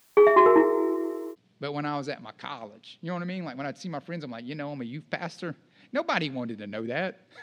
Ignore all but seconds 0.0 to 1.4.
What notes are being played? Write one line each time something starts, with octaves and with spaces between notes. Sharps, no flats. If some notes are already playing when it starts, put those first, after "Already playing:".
G#4
E5
F#4
A#4
E4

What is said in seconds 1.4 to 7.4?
but when I was at my college. You know what I mean? Like when I'd see my friends, I'm like, you know, I'm a youth pastor. Nobody wanted to know that.